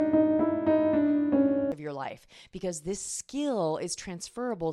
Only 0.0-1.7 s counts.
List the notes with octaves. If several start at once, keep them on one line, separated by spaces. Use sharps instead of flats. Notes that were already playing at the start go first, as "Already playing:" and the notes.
Already playing: D4 D#4
D#4
E4
D#4
D4
C#4